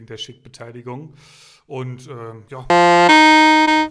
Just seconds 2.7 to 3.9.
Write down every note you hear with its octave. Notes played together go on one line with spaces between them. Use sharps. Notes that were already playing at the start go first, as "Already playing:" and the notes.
Already playing: F3
D#4
D#4